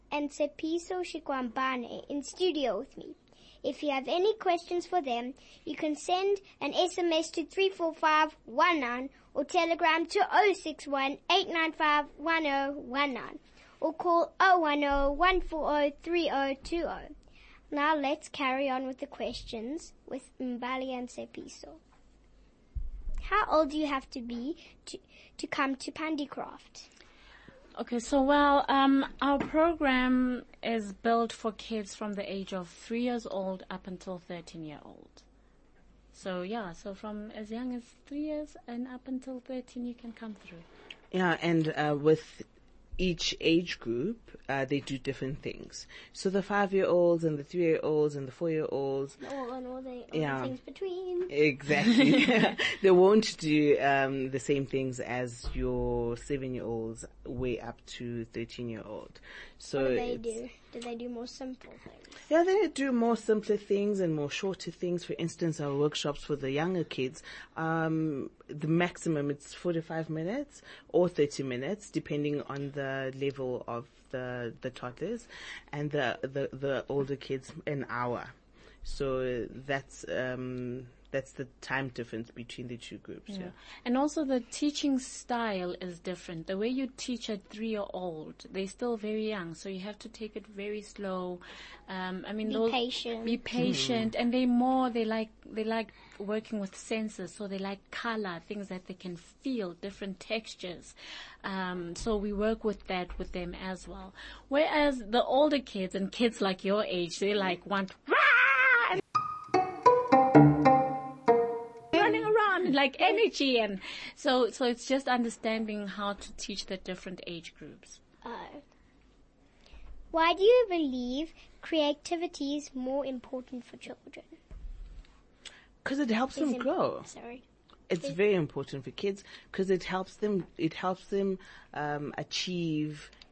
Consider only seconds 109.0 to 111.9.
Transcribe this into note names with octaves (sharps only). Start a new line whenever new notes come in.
D#6
F#4
B4
C4
D2
C4
A#3